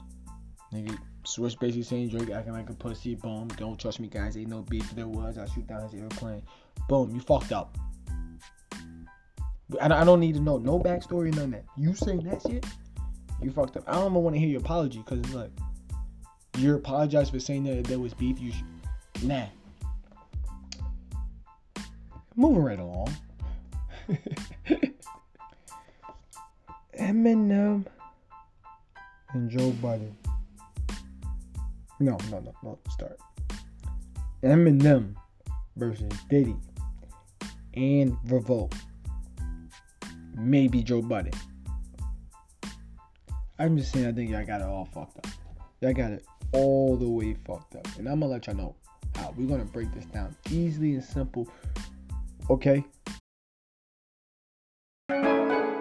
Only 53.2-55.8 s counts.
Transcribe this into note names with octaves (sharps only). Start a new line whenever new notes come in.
C#4 F#5
A3 C#4 D#4 E4 G#5
D4 G#4 B4 F#5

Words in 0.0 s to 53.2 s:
Nigga, Swizz basically saying Drake acting like a pussy. Boom, don't trust me, guys. Ain't no beef. There was, I'll shoot down his airplane. Boom, you fucked up. I don't need to know no backstory, none of that. You saying that shit, you fucked up. I don't even want to hear your apology because it's like you apologize for saying that there was beef. You should, nah. Moving right along. Eminem and Joe Budden. No, no, no, no. Start. Eminem versus Diddy and Revolt. Maybe Joe Budden. I'm just saying, I think y'all got it all fucked up. Y'all got it all the way fucked up. And I'm gonna let y'all know how. We're gonna break this down easily and simple. Okay?